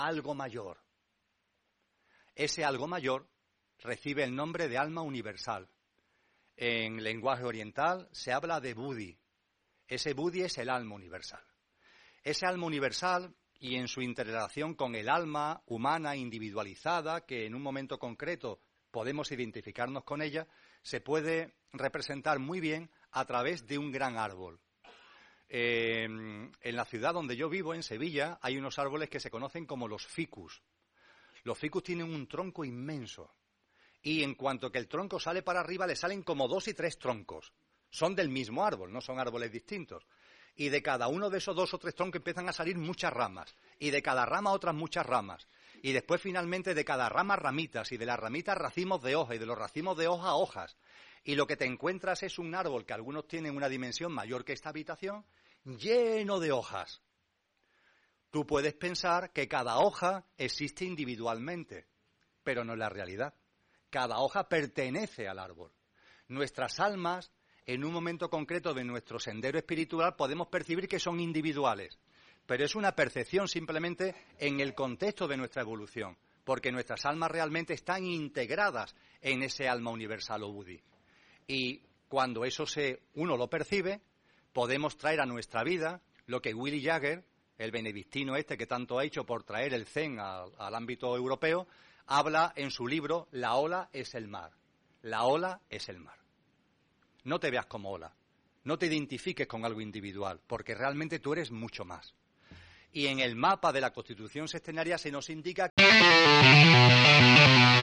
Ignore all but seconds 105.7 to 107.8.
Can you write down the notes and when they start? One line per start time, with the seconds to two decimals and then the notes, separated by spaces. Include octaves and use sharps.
105.79 G3
105.90 A3
106.00 F3
106.10 E3
106.25 D3
106.42 C3
106.52 D3
106.63 E3
106.73 B2
106.89 B2
107.05 D3
107.20 B2
107.36 D3
107.46 C3
107.56 B2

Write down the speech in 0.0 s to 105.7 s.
algo mayor. Ese algo mayor recibe el nombre de alma universal. En lenguaje oriental se habla de Budi. Ese Budi es el alma universal. Ese alma universal y en su interrelación con el alma humana individualizada, que en un momento concreto podemos identificarnos con ella, se puede representar muy bien a través de un gran árbol. Eh, en la ciudad donde yo vivo, en Sevilla, hay unos árboles que se conocen como los ficus. Los ficus tienen un tronco inmenso. Y en cuanto que el tronco sale para arriba, le salen como dos y tres troncos. Son del mismo árbol, no son árboles distintos. Y de cada uno de esos dos o tres troncos empiezan a salir muchas ramas. Y de cada rama otras muchas ramas. Y después finalmente de cada rama ramitas. Y de las ramitas racimos de hoja. Y de los racimos de hoja hojas y lo que te encuentras es un árbol que algunos tienen una dimensión mayor que esta habitación, lleno de hojas. Tú puedes pensar que cada hoja existe individualmente, pero no es la realidad. Cada hoja pertenece al árbol. Nuestras almas, en un momento concreto de nuestro sendero espiritual, podemos percibir que son individuales, pero es una percepción simplemente en el contexto de nuestra evolución, porque nuestras almas realmente están integradas en ese alma universal o Budi. Y cuando eso se, uno lo percibe, podemos traer a nuestra vida lo que Willy Jagger, el benedictino este que tanto ha hecho por traer el Zen al, ámbito europeo, habla en su libro La ola es el mar. La ola es el mar. No te veas como ola. No te identifiques con algo individual, porque realmente tú eres mucho más. Y en el mapa de la Constitución Sextenaria se nos indica